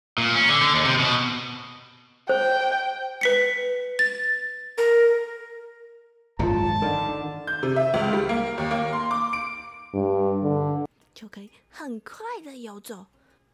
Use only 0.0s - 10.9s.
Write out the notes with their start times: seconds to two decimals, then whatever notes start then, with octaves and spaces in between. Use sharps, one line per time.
0.18 A#2
0.35 C#4
0.49 D3
0.62 D3
0.73 D#2
0.85 C3
0.99 B2
2.29 C5 G5
3.21 B4 B6 C#7
3.99 A6
4.78 A#4
6.39 G#1 F#2 A#2 F4 A5 A#5
6.82 D3 D#3 A#4
7.47 G6
7.63 C3
7.76 E5
7.94 C#2
8.13 G3
8.29 A#3
8.58 D#2
8.71 A#3
8.93 C6
9.11 D6
9.33 D7
9.94 G2
10.43 D3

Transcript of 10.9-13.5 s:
就可以很快的游走。